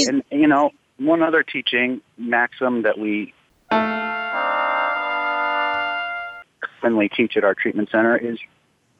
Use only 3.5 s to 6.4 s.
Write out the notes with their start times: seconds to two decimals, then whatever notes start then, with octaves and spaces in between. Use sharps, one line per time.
3.71 A3 F5
4.33 C4 D4 D#4
4.95 B3 D4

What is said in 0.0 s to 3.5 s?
You, and, you know, one other teaching maxim that we